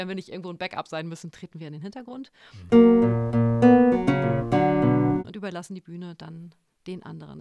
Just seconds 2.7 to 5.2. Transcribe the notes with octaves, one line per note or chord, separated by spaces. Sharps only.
F#3 A#3
A#2
A#2
A#3 B3
F#3
C#3 C#4
A#2
D3 F#3 D4
B2